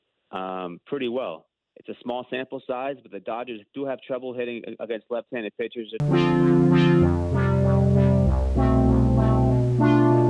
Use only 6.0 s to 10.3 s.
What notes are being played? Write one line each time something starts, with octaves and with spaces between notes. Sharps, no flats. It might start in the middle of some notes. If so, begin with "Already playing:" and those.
Already playing: D3
F3 C4 F4
D3
F3 C4 F4
F2
C3 G3
F2
C3 G3
C2
B2 A3 C4
C2
B2 A3 C4
B2
A3 D4 F4
B2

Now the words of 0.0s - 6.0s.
um, pretty well. It's a small sample size, but the Dodgers do have trouble hitting against left-handed pitchers.